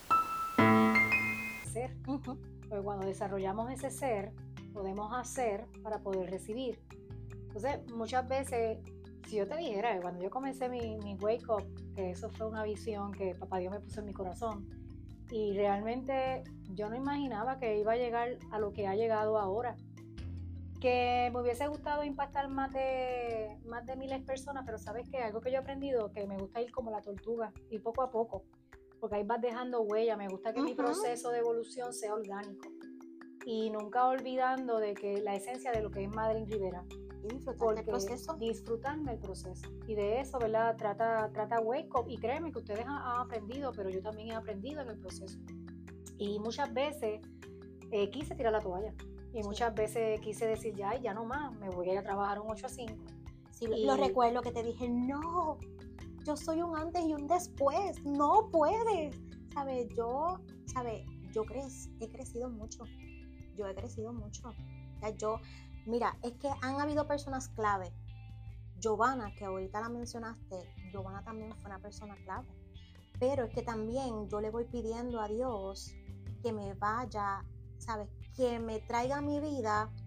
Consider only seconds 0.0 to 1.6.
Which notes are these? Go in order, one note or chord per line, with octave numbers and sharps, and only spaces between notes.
E6
A2
C7
D#7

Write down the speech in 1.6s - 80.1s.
ser. Porque cuando desarrollamos ese ser, podemos hacer para poder recibir. Entonces, muchas veces, si yo te dijera, cuando yo comencé mi, mi wake up, que eso fue una visión que papá Dios me puso en mi corazón, y realmente yo no imaginaba que iba a llegar a lo que ha llegado ahora. Que me hubiese gustado impactar más de, más de miles de personas, pero sabes que algo que yo he aprendido, que me gusta ir como la tortuga, y poco a poco, porque ahí vas dejando huella, me gusta que mi proceso de evolución sea orgánico y nunca olvidando de que la esencia de lo que es Madre Rivera. Y disfrutar del proceso. Disfrutan del proceso. Y de eso, ¿verdad? Trata, trata Wake Up. Y créeme que ustedes han, aprendido, pero yo también he aprendido en el proceso. Y muchas veces eh, quise tirar la toalla. Y muchas veces quise decir, ya, ya no más, me voy a ir a trabajar un 8 a 5. Sí, lo recuerdo que te dije, no, yo soy un antes y un después, no puedes. ¿Sabes? Yo, ¿sabes? Yo he crecido mucho, yo he crecido mucho. Ya yo, mira, es que han habido personas clave. Giovanna, que ahorita la mencionaste, Giovanna también fue una persona clave. Pero es que también yo le voy pidiendo a Dios que me vaya, ¿sabes? que me traiga a mi vida